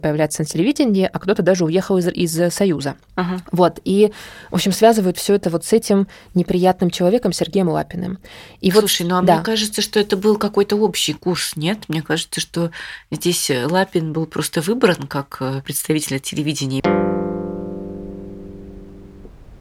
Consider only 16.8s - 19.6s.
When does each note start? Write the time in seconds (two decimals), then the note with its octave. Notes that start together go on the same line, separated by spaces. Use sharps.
16.84 G2 F3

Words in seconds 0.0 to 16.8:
появляться на телевидении, а кто-то даже уехал из, из Союза. Ага. Вот, и, в общем, связывают все это вот с этим неприятным человеком Сергеем Лапиным. Лапиным. И Слушай, вот, ну а да. мне кажется, что это был какой-то общий курс, нет? Мне кажется, что здесь Лапин был просто выбран как э, представитель телевидения